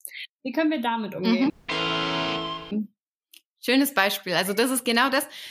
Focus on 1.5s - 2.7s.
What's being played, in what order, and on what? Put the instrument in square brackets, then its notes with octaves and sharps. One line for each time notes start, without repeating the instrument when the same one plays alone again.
[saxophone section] E3 C#4 [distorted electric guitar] B3 A#4 [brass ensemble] A4 E5 [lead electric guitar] C6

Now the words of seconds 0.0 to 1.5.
Wie können wir damit umgehen?